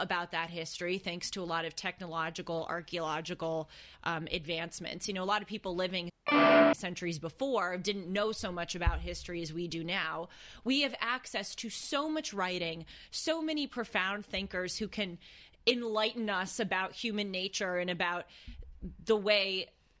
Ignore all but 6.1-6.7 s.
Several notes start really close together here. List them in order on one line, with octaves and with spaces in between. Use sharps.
D5 D4 B4 E5